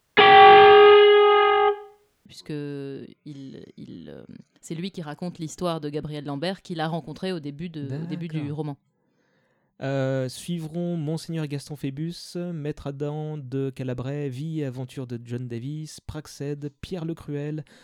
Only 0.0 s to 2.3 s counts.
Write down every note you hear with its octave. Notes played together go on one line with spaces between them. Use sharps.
G#4 G5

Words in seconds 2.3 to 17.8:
puisque il, il, c'est lui qui raconte l'histoire de Gabriel Lambert qu'il a rencontré au début, de, au début du roman. Euh, suivront Monseigneur Gaston Phébus, Maître Adam de Calabrais, Vie et aventure de John Davis, Praxède, Pierre le Cruel,